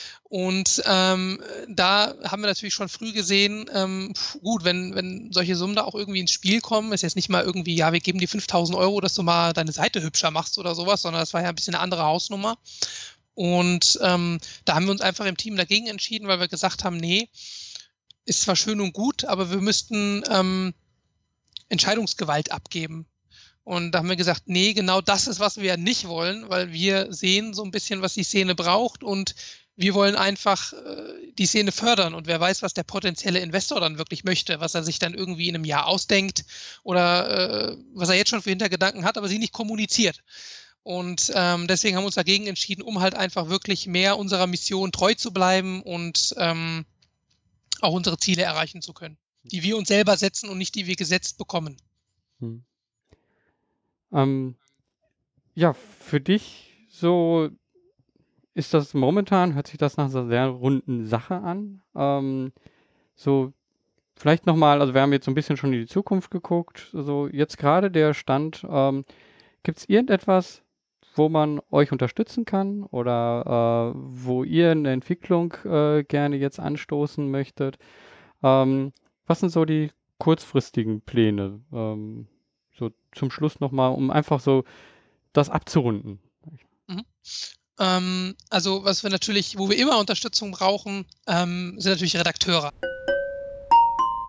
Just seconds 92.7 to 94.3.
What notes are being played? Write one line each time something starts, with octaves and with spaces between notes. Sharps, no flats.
C5
C#5
A#5
C6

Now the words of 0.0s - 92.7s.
Und ähm, da haben wir natürlich schon früh gesehen, ähm, gut, wenn, wenn solche Summen da auch irgendwie ins Spiel kommen, ist jetzt nicht mal irgendwie, ja, wir geben dir 5000 Euro, dass du mal deine Seite hübscher machst oder sowas, sondern das war ja ein bisschen eine andere Hausnummer. Und ähm, da haben wir uns einfach im Team dagegen entschieden, weil wir gesagt haben, nee, ist zwar schön und gut, aber wir müssten ähm, Entscheidungsgewalt abgeben. Und da haben wir gesagt, nee, genau das ist, was wir nicht wollen, weil wir sehen so ein bisschen, was die Szene braucht und wir wollen einfach äh, die Szene fördern und wer weiß, was der potenzielle Investor dann wirklich möchte, was er sich dann irgendwie in einem Jahr ausdenkt oder äh, was er jetzt schon für Hintergedanken hat, aber sie nicht kommuniziert. Und ähm, deswegen haben wir uns dagegen entschieden, um halt einfach wirklich mehr unserer Mission treu zu bleiben und ähm, auch unsere Ziele erreichen zu können, die wir uns selber setzen und nicht die wir gesetzt bekommen. Hm. Ähm, ja, für dich so ist das momentan, hört sich das nach einer sehr runden Sache an. Ähm, so, vielleicht nochmal, also wir haben jetzt so ein bisschen schon in die Zukunft geguckt, so jetzt gerade der Stand, ähm, gibt es irgendetwas, wo man euch unterstützen kann oder äh, wo ihr eine Entwicklung äh, gerne jetzt anstoßen möchtet. Ähm, was sind so die kurzfristigen Pläne? Ähm, so zum Schluss nochmal, um einfach so das abzurunden. Mhm. Ähm, also was wir natürlich, wo wir immer Unterstützung brauchen, ähm, sind natürlich Redakteure.